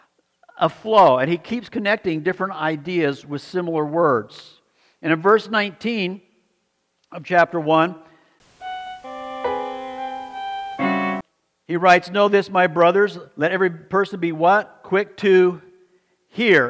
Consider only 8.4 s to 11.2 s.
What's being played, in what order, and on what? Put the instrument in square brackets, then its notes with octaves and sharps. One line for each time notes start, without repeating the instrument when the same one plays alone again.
[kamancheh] F#5
[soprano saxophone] C4 [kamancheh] D5
[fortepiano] G#4 B4
[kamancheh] G5
G5
[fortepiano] C#3 [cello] G3 F#4 [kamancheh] C4 E5 [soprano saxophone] C#5